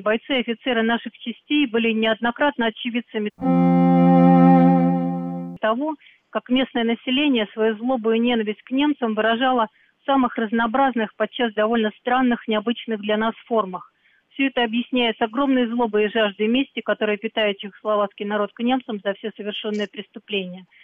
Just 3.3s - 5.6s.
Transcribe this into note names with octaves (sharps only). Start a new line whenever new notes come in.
F3 C4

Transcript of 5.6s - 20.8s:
того, как местное население свою злобу и ненависть к немцам выражало в самых разнообразных, подчас довольно странных, необычных для нас формах. Все это объясняется огромной злобой и жаждой мести, которая питает чехословацкий народ к немцам за все совершенные преступления.